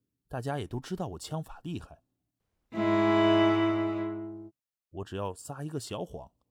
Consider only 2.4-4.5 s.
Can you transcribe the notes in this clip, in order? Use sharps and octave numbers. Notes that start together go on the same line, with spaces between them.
G#2 G#3 E4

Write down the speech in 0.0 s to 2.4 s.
大家也都知道我枪法厉害，